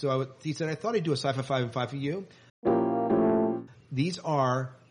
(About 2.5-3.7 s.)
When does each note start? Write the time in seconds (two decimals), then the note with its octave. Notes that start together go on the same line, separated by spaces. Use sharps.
2.65 A#2 F3 A#3 C#4 E4 G4
3.09 A#2 F3 A3 C#4 E4 G4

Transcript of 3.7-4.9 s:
These are